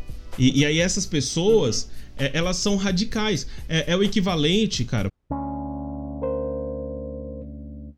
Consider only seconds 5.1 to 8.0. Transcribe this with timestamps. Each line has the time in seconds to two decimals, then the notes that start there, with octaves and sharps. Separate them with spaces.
5.30 D2 C#4
6.22 A#4 C5